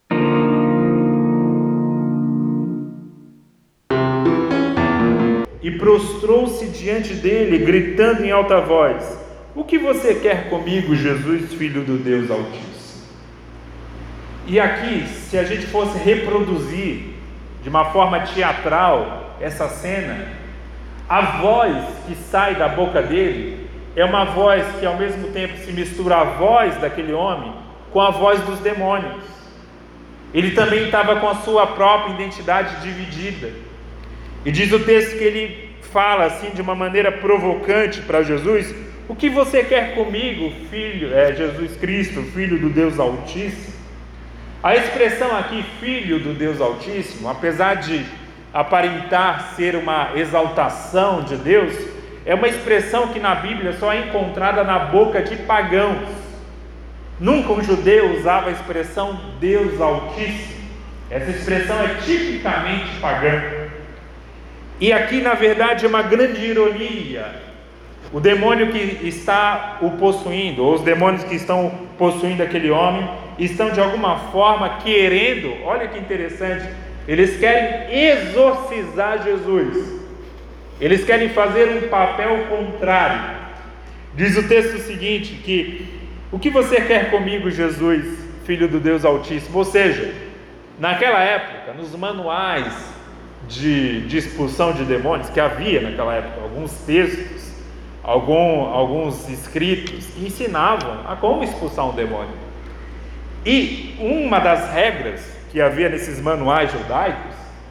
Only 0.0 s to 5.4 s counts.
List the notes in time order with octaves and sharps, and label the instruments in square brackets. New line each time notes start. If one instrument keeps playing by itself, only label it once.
[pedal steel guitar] D3 F3 A#3 D#4
[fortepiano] C3
E3
C#4
E2
A#2
A#2